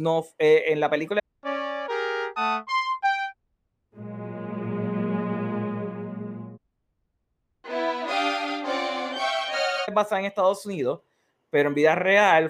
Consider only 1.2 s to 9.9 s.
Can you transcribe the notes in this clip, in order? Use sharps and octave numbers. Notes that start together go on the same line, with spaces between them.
C#4 D5
G4 G#4 A#4
A3 F#5 A5 D#6
C6
G5
A#2 F#3 G#3
B3 E4
D4 G4 F5 G5 D#6
C4 C#4 F4 D5 F#5
E5 F5 G5 C#6 G6
C#5 D#5 F#5 F6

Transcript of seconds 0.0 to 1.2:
no, eh, en la película